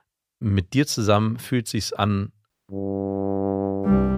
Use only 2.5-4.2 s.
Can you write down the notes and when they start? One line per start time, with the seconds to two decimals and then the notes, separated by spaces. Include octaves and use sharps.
2.72 G2
3.85 C2 G3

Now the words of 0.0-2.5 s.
mit dir zusammen fühlt sich's an,